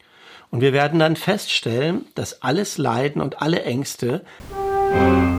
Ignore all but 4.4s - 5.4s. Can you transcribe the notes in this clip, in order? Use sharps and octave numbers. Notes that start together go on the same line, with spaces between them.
G4
F2 F#3 C5